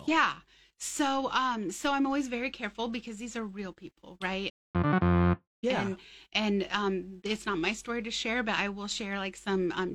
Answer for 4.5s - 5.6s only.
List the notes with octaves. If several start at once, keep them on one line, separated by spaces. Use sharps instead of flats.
F2
D3
F#3
F2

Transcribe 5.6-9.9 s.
Yeah. And and um it's not my story to share, but I will share like some um,